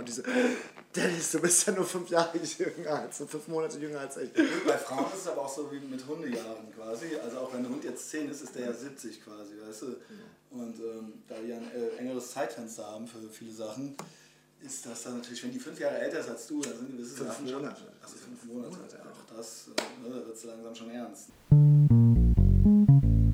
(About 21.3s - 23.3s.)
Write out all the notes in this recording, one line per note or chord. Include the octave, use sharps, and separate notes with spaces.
D3
A#2
A#1
F#1
G#3
C#3
A1